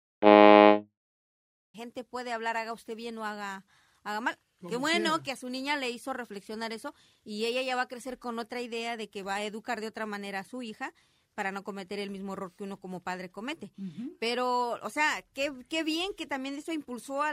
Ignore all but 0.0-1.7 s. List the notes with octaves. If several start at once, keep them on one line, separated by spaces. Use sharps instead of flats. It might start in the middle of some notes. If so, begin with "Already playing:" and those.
G#2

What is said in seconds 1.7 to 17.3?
gente puede hablar, haga usted bien o haga, haga mal. Qué bueno quiera. que a su niña le hizo reflexionar eso y ella ya va a crecer con otra idea de que va a educar de otra manera a su hija para no cometer el mismo error que uno como padre comete. Pero, o sea, qué, qué bien que también eso impulsó a